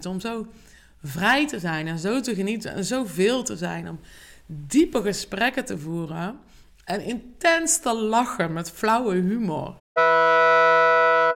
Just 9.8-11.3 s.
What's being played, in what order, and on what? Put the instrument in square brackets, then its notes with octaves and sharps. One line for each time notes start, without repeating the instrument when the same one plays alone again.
[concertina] B4 E5